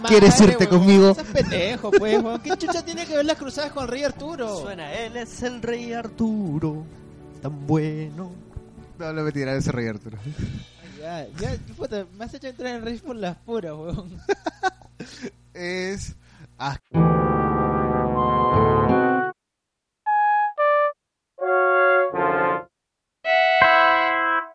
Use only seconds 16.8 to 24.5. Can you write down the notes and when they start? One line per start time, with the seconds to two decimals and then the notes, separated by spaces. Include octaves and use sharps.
16.94 D2 G#2 B2 E3 G4
18.14 C6
18.52 D2 A2 A3
18.89 C4 F#4
20.07 G#5
20.58 D5
21.40 F#4 C#5 F5
22.12 C2 F#2 D3 F3 F4 A4
23.25 E5 F#5
23.62 E4 C5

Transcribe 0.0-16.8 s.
madre! ¿Quieres irte conmigo? Pendejo, pues. ¿Qué chucha tiene que ver las cruzadas con el rey Arturo? Suena, él es el rey Arturo, tan bueno. no no me tirar ese Rey Arturo Ya, ya, puta, me has hecho entrar en rey por las puras, huevón. es ah